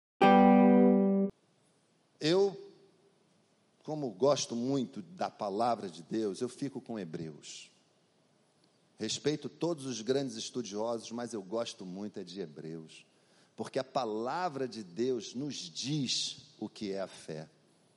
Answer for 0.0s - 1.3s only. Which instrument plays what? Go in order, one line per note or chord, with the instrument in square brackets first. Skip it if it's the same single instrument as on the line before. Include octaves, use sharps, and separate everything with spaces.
[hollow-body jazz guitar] G3 G4 [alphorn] B3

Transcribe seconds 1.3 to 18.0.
Eu, como gosto muito da palavra de Deus, eu fico com Hebreus. Respeito todos os grandes estudiosos, mas eu gosto muito é de Hebreus. Porque a palavra de Deus nos diz o que é a fé.